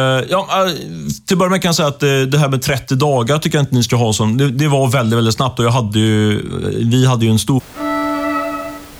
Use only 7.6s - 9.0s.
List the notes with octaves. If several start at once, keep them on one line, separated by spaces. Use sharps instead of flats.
D4 E5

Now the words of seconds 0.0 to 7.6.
ja, eh, till att börja med kan jag säga att eh, det här med 30 dagar tycker jag inte ni ska ha som... Det, det var väldigt, väldigt snabbt och jag hade ju, vi hade ju en stor